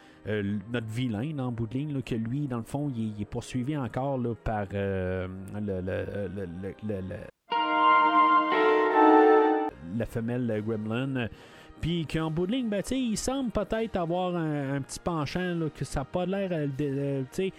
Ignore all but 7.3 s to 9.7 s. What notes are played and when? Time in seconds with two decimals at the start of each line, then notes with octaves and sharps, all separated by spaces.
7.52 D#4 A#4 F5 C6
8.52 F#4 A4 A#4 E5
8.93 D4 D#4 A4 F#5 G5 A5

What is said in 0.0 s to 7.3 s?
euh, euh, notre vilain, le bout de ligne, que lui, dans le fond, il, est- poursuivi encore par euh, le-